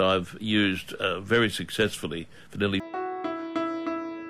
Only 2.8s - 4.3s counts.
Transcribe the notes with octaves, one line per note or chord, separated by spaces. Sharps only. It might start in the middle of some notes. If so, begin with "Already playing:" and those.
Already playing: E4
F#4
E4
E4
E4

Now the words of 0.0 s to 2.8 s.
I've used uh, very successfully for nearly